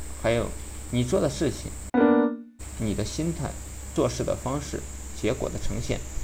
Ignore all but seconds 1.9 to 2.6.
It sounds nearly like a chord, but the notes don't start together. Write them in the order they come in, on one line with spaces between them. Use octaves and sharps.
B3 A#3 D4